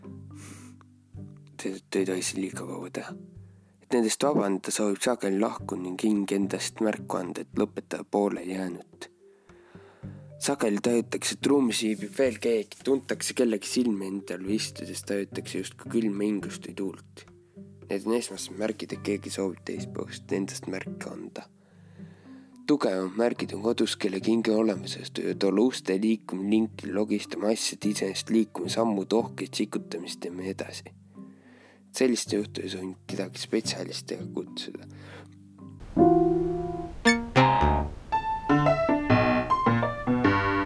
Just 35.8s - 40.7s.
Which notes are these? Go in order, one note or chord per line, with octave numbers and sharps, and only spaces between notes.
E3 F4 F#4
A#3 A6 C#7
C#2 C3 C4 G#5 A#5
D2
A5
D3
E5
D4
B1
C6
A#2
D5
B2
G2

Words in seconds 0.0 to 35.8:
seetõttu ei tohi siin liiga kaua teha. et nendest vabandada soovib sageli lahkunud ning hing endast märku anda, et lõpetada pooleli jäänut. sageli tajutakse, et ruumis viibib veel keegi, tuntakse kellegi silmi endal või istudes tajutakse justkui külma hingust või tuult. Need on esmased märgid, et keegi soovib teist põhjust endast märke anda tugevamad märgid on kodus kellegi hinge olemusest, olla uste liikumine, linki, logistama asjade iseenesest liikumine, sammud, ohked, sikutamist ja nii edasi. selliste juhtudes on kedagi spetsialistiga kutsuda.